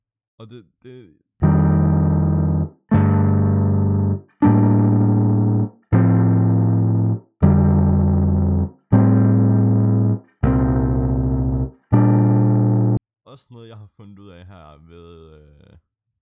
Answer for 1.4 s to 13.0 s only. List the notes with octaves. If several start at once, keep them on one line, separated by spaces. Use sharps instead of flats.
F2 D#3 G3
G2 D3 A3
A2 G3 A#3 D4
A2 F3 C4
F2 D3 G3
A2 G3 C4
C2 A#2 F3 C4
A#2 G3 D4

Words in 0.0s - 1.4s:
Og det, det er